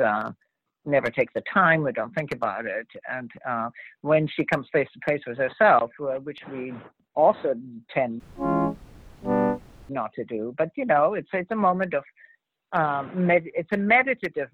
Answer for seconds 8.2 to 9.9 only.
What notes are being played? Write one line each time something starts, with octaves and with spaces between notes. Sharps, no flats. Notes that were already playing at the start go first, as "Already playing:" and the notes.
E3 G#3 C#4 F4
B2 G3 B3 D4